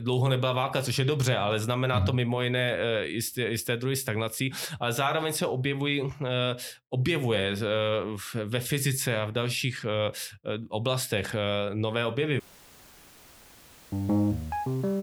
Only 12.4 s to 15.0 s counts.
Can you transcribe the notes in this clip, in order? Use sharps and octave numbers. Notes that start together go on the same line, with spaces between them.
G2
G#2
D#2
G#5
C3
G3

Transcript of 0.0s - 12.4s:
dlouho nebyla válka, což je dobře, ale znamená to mhm. mimo jiné e, jisté, jisté druhy stagnací, ale zároveň se objevují, e, objevuje ve fyzice a v dalších oblastech nové objevy,